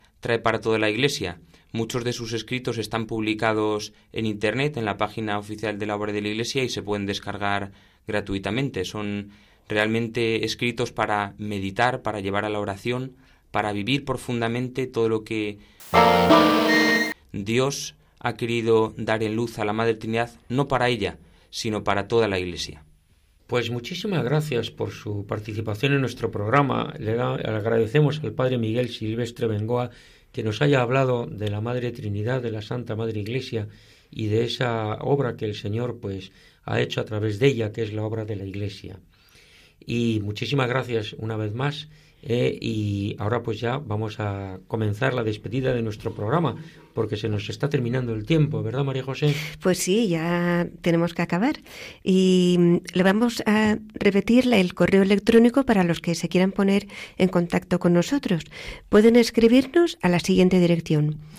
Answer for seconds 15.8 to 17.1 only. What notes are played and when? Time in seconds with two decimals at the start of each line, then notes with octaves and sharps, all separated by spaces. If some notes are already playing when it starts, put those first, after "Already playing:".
15.94 F2 A#3 A4 A#4 D5 E6 C7
16.30 A3 A#3 D#4 B4 D5 E5
16.69 A#6 C7